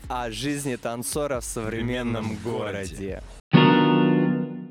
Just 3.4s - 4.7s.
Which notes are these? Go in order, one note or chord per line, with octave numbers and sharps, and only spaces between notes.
D#3 F#3 B3 D4 F4 A#4